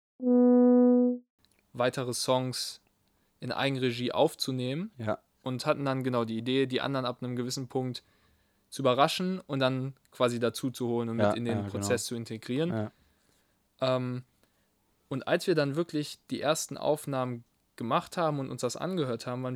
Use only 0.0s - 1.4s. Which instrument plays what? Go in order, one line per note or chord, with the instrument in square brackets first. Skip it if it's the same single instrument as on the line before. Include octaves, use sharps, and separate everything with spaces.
[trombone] B3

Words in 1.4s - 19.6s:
weitere Songs in Eigenregie aufzunehmen Ja, und hatten dann genau die Idee, die anderen ab einem gewissen Punkt zu überraschen und dann quasi dazu zu holen und Ja, mit in den ja, Prozess zu integrieren. Ähm, und als wir dann wirklich die ersten Aufnahmen gemacht haben und uns das angehört haben, waren